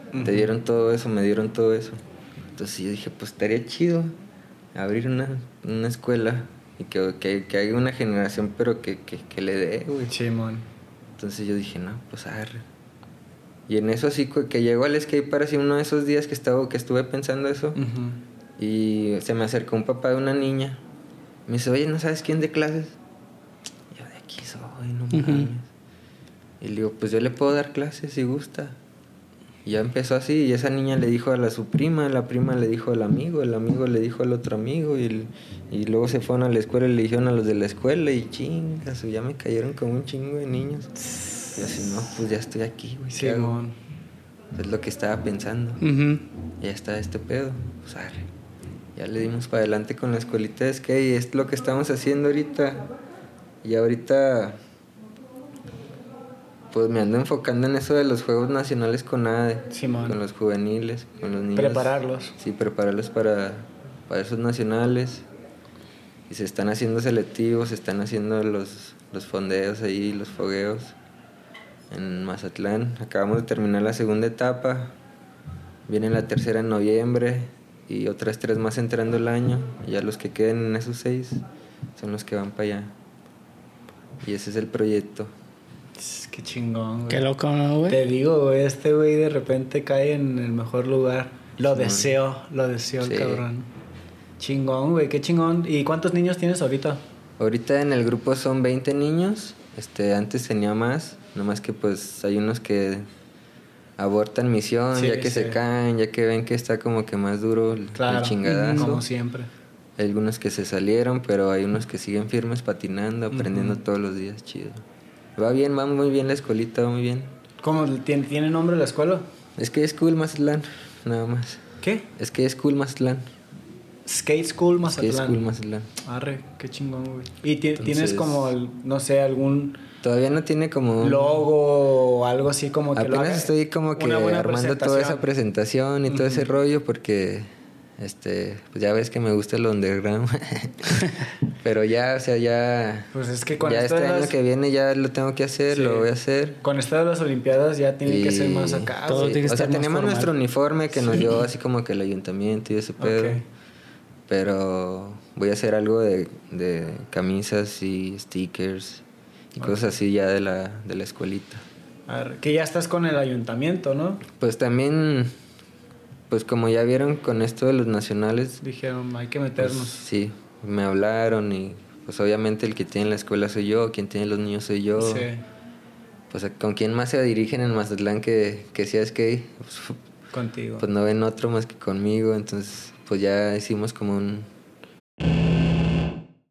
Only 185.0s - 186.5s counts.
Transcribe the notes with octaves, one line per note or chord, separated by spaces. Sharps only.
D1 A#1 C3 E3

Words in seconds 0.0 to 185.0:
Ujú. Te dieron todo eso, me dieron todo eso. Entonces yo dije, pues estaría chido abrir una, una escuela y que, que, que haya una generación, pero que, que, que le dé, güey. Entonces yo dije, no, pues arre. Y en eso sí, cu- que llegó al skate park así uno de esos días que, estaba, que estuve pensando eso. Y se me acercó un papá de una niña. Me dice, oye, ¿no sabes quién de clases? Yo de aquí soy, no mames. Y le digo, pues yo le puedo dar clases si gusta. Y ya empezó así, y esa niña le dijo a la su prima, la prima le dijo al amigo, el amigo le dijo al otro amigo, y, el- y luego se fueron a la escuela y le dijeron a los de la escuela, y chingas, ya me cayeron como un chingo de niños. Y así, no, pues ya estoy aquí, güey. ¿qué hago?". Simón. Es lo que estaba pensando. Ya está este pedo. Pues arre. Ya le dimos para adelante con la escuelita de skate y es lo que estamos haciendo ahorita. Y ahorita pues me ando enfocando en eso de los Juegos Nacionales con ADE. Simón. Con los juveniles, con los niños. Prepararlos. Sí, prepararlos para, para esos nacionales. Y se están haciendo selectivos, se están haciendo los, los fondeos ahí, los fogueos en Mazatlán. Acabamos de terminar la segunda etapa. Viene la tercera en noviembre y otras tres más entrando el año. Ya los que queden en esos seis son los que van para allá. Y ese es el proyecto. Tss, Qué chingón, güey. Qué loco, ¿no, Te güey? digo, güey, este güey de repente cae en el mejor lugar. Lo deseo, lo deseo el cabrón. Chingón, güey, qué chingón. ¿Y cuántos niños tienes ahorita? Ahorita en el grupo son 20 niños. Este, antes tenía más, nomás que pues hay unos que abortan misión, Sí, ya que sí. se caen, ya que ven que está como que más duro el, el Claro, chingadazo. como siempre. Hay algunos que se salieron, pero hay unos que siguen firmes patinando, aprendiendo todos los días, chido. Va bien, va muy bien la escuelita, va muy bien. ¿Cómo tiene, tiene nombre la escuela? Es que es cool Mazatlán, nada más. ¿Qué? Es que es cool Mazatlán. Skate School Mazatlán. es cool Mazatlán. Arre, qué chingón, güey. ¿Y Entonces- tienes como, el- no sé, algún Todavía no tiene como... logo o algo así como que lo Apenas haga? estoy como que armando toda esa presentación. y todo ese rollo porque este pues ya ves que me gusta el underground. Pero ya, o sea, ya Pues es que con ya este año las- que viene ya lo tengo que hacer, Sí. lo voy a hacer. Con esto de las Olimpiadas ya tiene que ser más acá. Todo tiene que o sea, estar más tenemos formal. nuestro uniforme que nos dio así como que el ayuntamiento y ese pedo. Pero voy a hacer algo de, de camisas y stickers y cosas así ya de la, de la escuelita. Que ya estás con el ayuntamiento, ¿no? Pues también, pues como ya vieron con esto de los nacionales, Dijeron, hay que pues, meternos. sí, me hablaron y pues obviamente el que tiene la escuela soy yo, quien tiene los niños soy yo. Sí. Pues con quién más se dirigen en Mazatlán que, que sea skate, pues, Contigo. pues no ven otro más que conmigo, entonces pues ya hicimos como un...